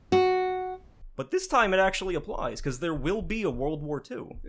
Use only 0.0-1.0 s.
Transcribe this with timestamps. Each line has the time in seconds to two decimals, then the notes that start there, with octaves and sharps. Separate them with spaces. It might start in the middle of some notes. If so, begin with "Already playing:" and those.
0.12 F#4